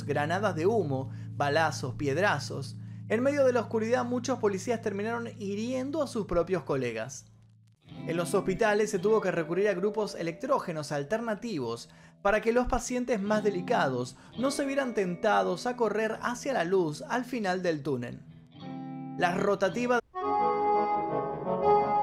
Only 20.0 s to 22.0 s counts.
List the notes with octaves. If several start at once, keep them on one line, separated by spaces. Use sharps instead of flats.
F#4
F#2 G#4
E3 A3
F#2
E3 G#3
D#2
C#3 E3 A3
D#2
C#3 F#3 A3
E2 G#4
C#3 G#3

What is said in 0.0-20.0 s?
granadas de humo, balazos, piedrazos. En medio de la oscuridad muchos policías terminaron hiriendo a sus propios colegas. En los hospitales se tuvo que recurrir a grupos electrógenos alternativos para que los pacientes más delicados no se vieran tentados a correr hacia la luz al final del túnel. Las rotativas